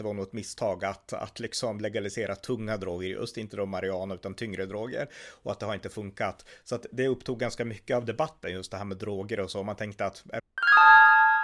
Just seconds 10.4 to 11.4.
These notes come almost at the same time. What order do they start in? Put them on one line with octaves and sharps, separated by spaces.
G6 F6 G#6 D#6 A5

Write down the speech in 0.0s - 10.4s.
var något misstag att, att liksom legalisera tunga droger, just inte då marijuana utan tyngre droger och att det har inte funkat. Så att det upptog ganska mycket av debatten, just det här med droger och så. Man tänkte att är